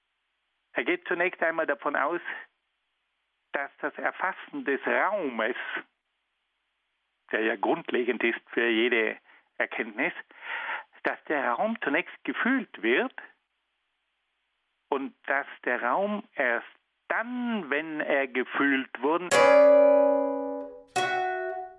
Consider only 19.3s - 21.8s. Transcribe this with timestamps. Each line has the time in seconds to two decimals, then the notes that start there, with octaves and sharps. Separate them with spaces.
19.31 C#4 G#4 B4 D5
20.96 F#4 E5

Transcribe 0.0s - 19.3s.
Er geht zunächst einmal davon aus, dass das Erfassen des Raumes, der ja grundlegend ist für jede Erkenntnis, dass der Raum zunächst gefühlt wird und dass der Raum erst dann, wenn er gefühlt worden